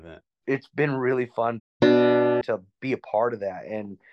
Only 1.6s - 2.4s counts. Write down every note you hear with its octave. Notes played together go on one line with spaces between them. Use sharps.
B2 D4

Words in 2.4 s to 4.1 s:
to be a part of that and